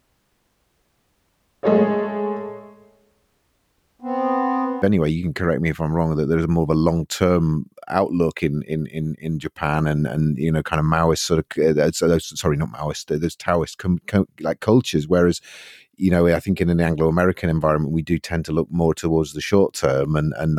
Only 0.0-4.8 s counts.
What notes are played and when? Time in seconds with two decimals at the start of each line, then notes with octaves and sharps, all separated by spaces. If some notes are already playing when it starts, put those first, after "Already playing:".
1.63 G#3 A3 G#4 A4 C#5 D#5
4.01 B3 C4